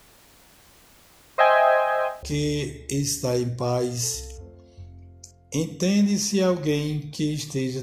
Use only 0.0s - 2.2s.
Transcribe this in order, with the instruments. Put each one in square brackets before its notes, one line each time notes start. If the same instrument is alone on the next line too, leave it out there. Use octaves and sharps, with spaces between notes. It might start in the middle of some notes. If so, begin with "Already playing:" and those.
[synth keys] C5 D#5 E5 G5 G#5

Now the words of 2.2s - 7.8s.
que está em paz. Entende-se alguém que esteja